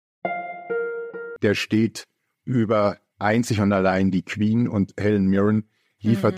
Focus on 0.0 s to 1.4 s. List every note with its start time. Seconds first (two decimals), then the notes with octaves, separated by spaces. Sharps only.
0.25 F5
0.70 A#4
1.14 A#4